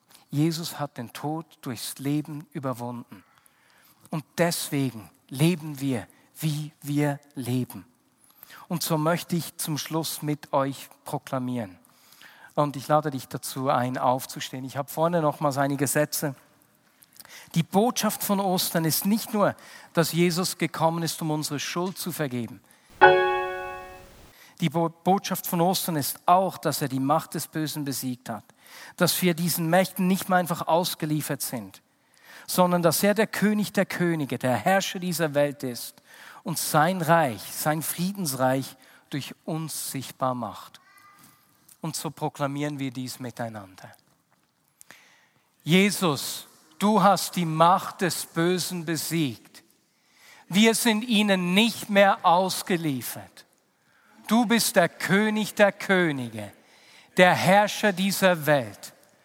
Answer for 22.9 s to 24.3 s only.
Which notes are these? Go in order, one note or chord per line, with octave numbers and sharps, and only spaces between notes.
F#4 C#5 G#5 F#6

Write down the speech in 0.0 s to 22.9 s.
Jesus hat den Tod durchs Leben überwunden. Und deswegen leben wir, wie wir leben. Und so möchte ich zum Schluss mit euch proklamieren. Und ich lade dich dazu ein, aufzustehen. Ich habe vorne noch mal einige Sätze. Die Botschaft von Ostern ist nicht nur, dass Jesus gekommen ist, um unsere Schuld zu vergeben.